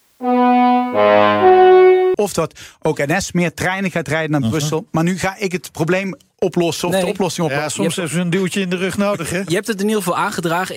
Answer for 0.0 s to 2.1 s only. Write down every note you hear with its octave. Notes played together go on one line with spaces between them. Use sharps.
B3
G#2
F#4